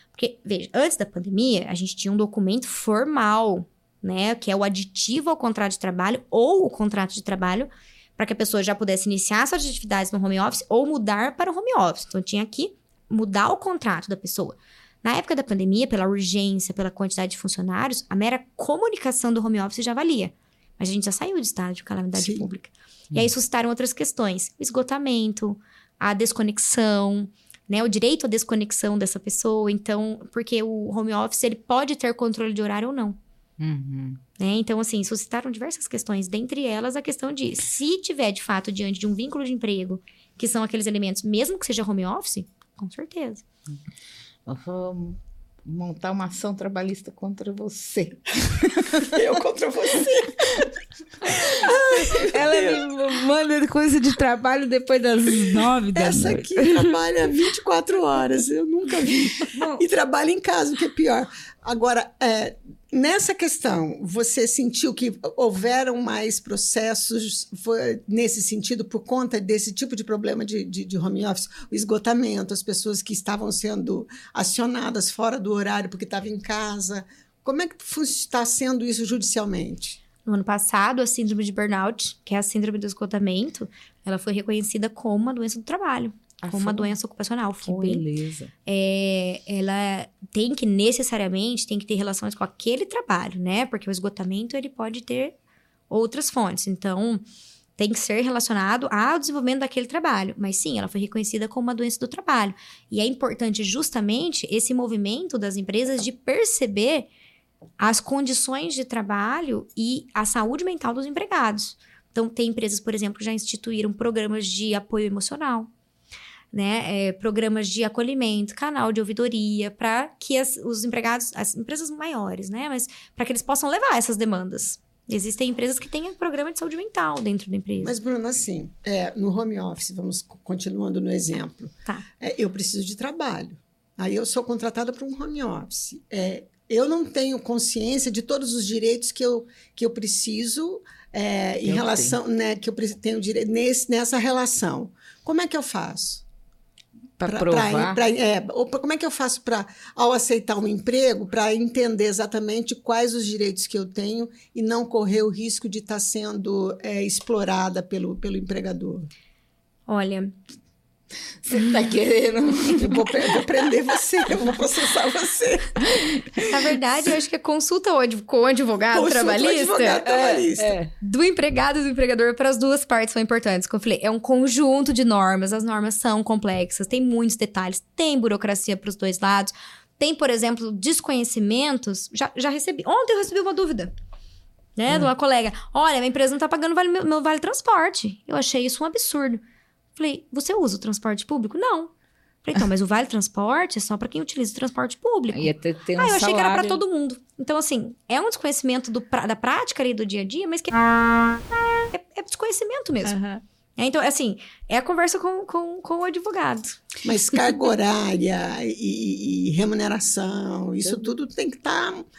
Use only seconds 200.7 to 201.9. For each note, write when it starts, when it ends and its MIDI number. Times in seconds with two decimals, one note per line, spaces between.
200.72 201.32 58
201.51 201.81 70